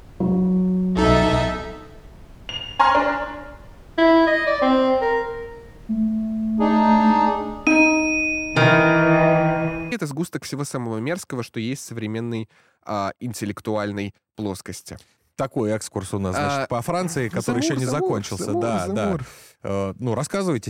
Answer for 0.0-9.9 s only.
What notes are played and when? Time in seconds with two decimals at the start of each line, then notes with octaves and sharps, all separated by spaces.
0.20 F#3
0.96 B1 D#4 A4 E5
2.49 F7
2.79 G#5 A#5 C6 C#6 F6
2.95 D4
3.98 E4
4.27 D#5
4.47 D5
4.62 C4
5.01 A#4
5.89 A3
6.60 D4 D#4 G#4
7.67 D#4 D#7
8.57 D#3 E3